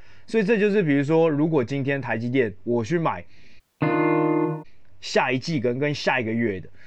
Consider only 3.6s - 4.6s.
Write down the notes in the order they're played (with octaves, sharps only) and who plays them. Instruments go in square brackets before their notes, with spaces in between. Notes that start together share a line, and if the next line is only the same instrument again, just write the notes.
[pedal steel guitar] D#3 D4 F4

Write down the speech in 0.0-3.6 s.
所以这就是，比如说，如果今天台积电我去买